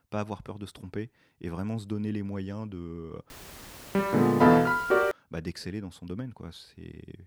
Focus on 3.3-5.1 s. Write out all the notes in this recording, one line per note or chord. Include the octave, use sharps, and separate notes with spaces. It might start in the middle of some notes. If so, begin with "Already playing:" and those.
G3
A#2 D3 G#3 B3
E2 B2 A4 D#5 F5 B5
B5 F6
F#4 G4 A#4 D5